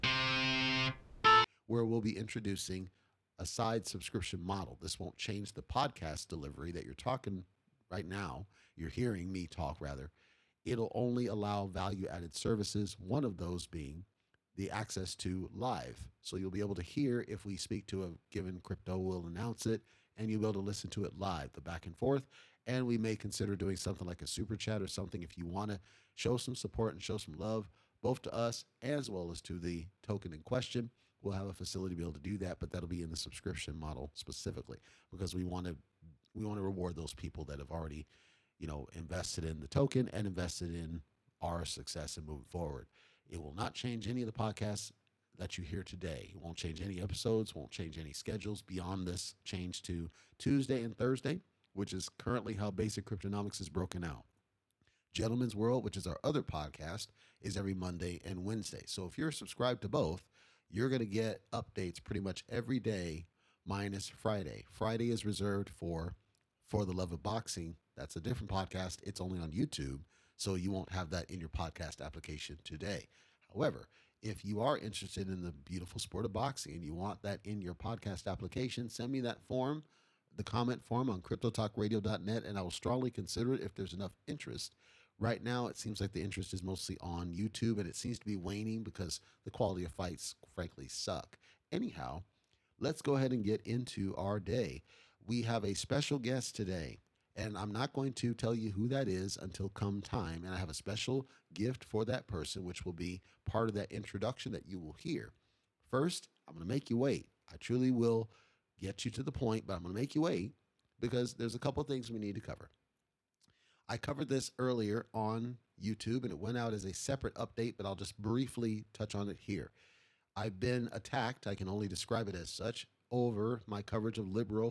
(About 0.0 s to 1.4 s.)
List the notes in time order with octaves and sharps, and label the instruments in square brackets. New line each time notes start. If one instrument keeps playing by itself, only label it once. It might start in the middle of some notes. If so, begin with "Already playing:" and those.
[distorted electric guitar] C3
[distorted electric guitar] F4 A#5 [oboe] A4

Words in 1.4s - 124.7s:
where we'll be introducing a side subscription model. This won't change the podcast delivery that you're talking right now. You're hearing me talk, rather. It'll only allow value added services, one of those being the access to live. So you'll be able to hear if we speak to a given crypto, we'll announce it, and you'll be able to listen to it live, the back and forth. And we may consider doing something like a super chat or something if you want to show some support and show some love, both to us as well as to the token in question. We'll have a facility to be able to do that, but that'll be in the subscription model specifically because we want to we want to reward those people that have already, you know, invested in the token and invested in our success and moving forward. It will not change any of the podcasts that you hear today. It won't change any episodes, won't change any schedules beyond this change to Tuesday and Thursday, which is currently how Basic Cryptonomics is broken out. Gentleman's World, which is our other podcast, is every Monday and Wednesday. So if you're subscribed to both, you're going to get updates pretty much every day minus Friday. Friday is reserved for For the Love of Boxing. That's a different podcast. It's only on YouTube. So you won't have that in your podcast application today. However, if you are interested in the beautiful sport of boxing and you want that in your podcast application, send me that form, the comment form on cryptotalkradio.net, and I will strongly consider it if there's enough interest. Right now, it seems like the interest is mostly on YouTube and it seems to be waning because the quality of fights, frankly, suck. Anyhow, let's go ahead and get into our day. We have a special guest today. And I'm not going to tell you who that is until come time. And I have a special gift for that person, which will be part of that introduction that you will hear. First, I'm going to make you wait. I truly will get you to the point, but I'm going to make you wait because there's a couple things we need to cover. I covered this earlier on YouTube and it went out as a separate update, but I'll just briefly touch on it here. I've been attacked, I can only describe it as such, over my coverage of Libero